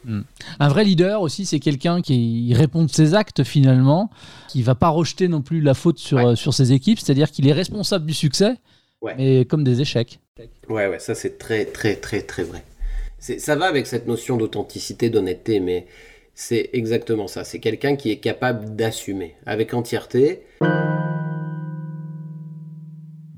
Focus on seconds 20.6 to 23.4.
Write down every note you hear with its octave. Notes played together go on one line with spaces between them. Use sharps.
D#3 F3 B5 F#6 G6